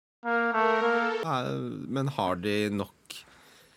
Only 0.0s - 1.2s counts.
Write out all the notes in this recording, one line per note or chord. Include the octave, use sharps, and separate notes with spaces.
A#3 A#4
A3 A#4
A#3 A4